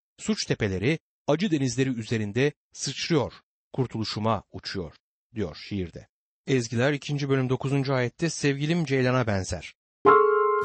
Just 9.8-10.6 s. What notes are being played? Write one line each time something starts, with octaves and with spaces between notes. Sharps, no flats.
G#4 A4 C6 C#6 E6 F6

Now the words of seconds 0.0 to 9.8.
Suç tepeleri, acı denizleri üzerinde sıçrıyor, kurtuluşuma uçuyor, diyor şiirde. Ezgiler 2. bölüm 9. ayette sevgilim Ceylan'a benzer.